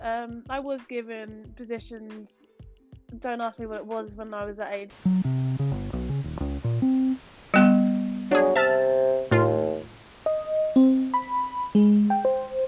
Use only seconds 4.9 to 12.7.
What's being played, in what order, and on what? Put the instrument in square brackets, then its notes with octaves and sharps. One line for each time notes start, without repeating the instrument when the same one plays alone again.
[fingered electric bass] F#3
C3
C#3
G1
B1
C#3
D#1
C#2
A#2
C4
[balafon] G3 B3 [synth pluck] D#7
[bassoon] F#3 [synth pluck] D4 G#4
[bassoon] C3 [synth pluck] E5 A5 F6
[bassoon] D#2 [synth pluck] A2 F4
[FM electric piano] D#5
C4
B5
G#3
G5
C5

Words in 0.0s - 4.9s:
um, I was given positions. Don't ask me what it was when I was that age.